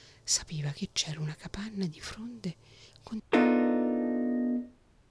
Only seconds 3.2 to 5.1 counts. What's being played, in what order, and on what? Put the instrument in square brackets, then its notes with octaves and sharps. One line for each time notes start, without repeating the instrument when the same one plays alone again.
[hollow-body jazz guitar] B3 D4 D#4 F4 A4 A#4